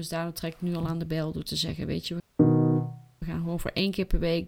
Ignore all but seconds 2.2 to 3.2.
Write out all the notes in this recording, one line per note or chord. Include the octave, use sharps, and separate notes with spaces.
B2 D#3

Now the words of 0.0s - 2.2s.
Dus daarom trek ik nu al aan de bel door te zeggen: Weet je, we